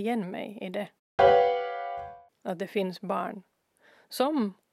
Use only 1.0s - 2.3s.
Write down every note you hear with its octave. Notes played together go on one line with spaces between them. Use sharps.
G4 B4 C#5 F5 F#5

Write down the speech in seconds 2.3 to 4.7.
att det finns barn som